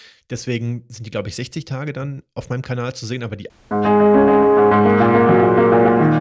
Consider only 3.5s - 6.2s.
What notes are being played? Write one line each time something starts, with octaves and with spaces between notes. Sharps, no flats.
G#2
G#3
G#3
C#4
G#3
G#3
G#2
G#2
A#3
A#2
A#3
F#3
A#2
A#3
A#2
A#2
D#3